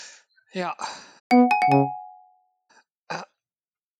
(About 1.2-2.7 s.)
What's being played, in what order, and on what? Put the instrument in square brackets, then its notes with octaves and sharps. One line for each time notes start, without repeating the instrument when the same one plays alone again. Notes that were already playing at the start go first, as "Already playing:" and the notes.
[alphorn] B3 [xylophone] F#5
[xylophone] G#5
F#5
[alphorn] C#3 [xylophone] G#5